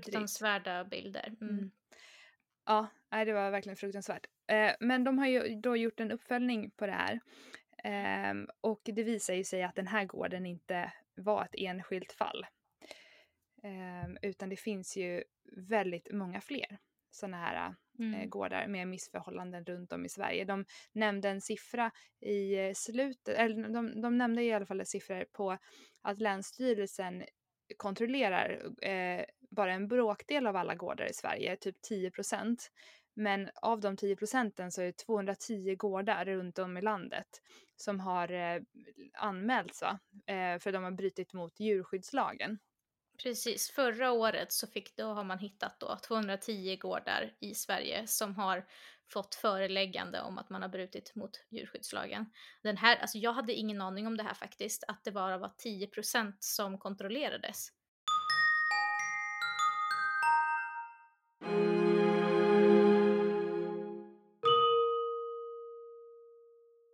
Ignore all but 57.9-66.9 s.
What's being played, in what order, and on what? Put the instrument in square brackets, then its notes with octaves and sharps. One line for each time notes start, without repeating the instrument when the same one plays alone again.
[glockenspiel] D#6
A#6
G#5
C7
F6
D#6
G6
A#5
[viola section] F3 G#3 G#5
[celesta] A#4 D#6 F#7